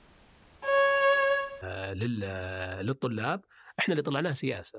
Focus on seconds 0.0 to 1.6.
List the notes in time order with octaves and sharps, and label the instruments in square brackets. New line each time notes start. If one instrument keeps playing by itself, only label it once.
[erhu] C#5